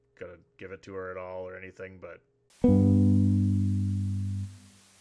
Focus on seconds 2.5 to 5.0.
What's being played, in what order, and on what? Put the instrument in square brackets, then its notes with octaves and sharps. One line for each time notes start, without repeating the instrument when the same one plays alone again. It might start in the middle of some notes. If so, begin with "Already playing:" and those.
[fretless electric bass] G2 B3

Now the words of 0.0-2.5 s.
gonna give it to her at all or anything, but